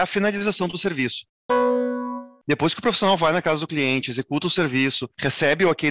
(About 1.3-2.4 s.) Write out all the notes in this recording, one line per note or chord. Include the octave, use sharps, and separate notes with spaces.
B3 B4 C#5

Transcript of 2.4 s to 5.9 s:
Depois que o profissional vai na casa do cliente, executa o serviço, recebe o ok